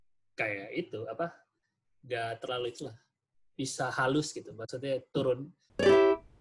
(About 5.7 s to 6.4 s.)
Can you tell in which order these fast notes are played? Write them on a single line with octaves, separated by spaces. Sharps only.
C#5 D5 G4 E4 E5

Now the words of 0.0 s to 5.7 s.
kayak itu apa? Gak terlalu itulah, bisa halus gitu. Maksudnya turun